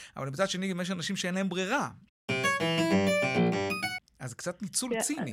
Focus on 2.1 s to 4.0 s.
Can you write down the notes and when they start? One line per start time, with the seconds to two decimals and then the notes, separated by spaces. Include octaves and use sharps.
2.29 C3
2.44 C#5
2.60 E3
2.78 E4
2.91 G2
3.07 D5
3.23 C3
3.35 A#1
3.52 G2
3.70 D#6
3.83 F#5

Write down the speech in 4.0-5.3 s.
אז קצת ניצול כן, ציני.